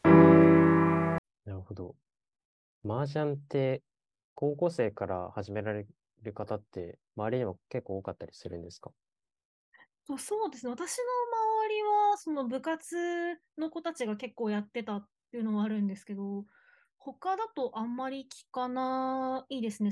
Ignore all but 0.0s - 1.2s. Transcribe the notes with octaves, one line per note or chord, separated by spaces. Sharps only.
F#2 E3 G3 E4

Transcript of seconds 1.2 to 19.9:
なるほど。麻雀って高校生から始められる方って周りにも結構多かったりするんですか？そうそうですね。私の周りは、その部活の子たちが結構やってたっていうのはあるんですけど、他だとあんまり聞かないですね。